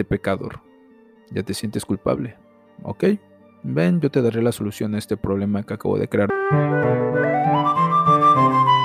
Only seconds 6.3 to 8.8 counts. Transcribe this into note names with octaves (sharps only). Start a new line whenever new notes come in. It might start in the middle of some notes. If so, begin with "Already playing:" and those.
Already playing: G4
D3
B4
B2 A4
A4
D3 B4
E5
F#5
D3 G5
B5
D6
E3 C6
D6
D3 D6
D6
C3 C6
C6
B5